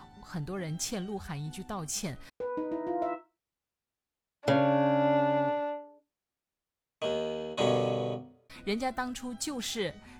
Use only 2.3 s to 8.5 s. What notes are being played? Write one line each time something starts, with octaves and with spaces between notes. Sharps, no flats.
B4
D#4
E4
F4
E5
C#3 D4
D#2 D#3
G2 B2 D3 D#3 C#4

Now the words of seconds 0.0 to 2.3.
很多人欠鹿晗一句道歉。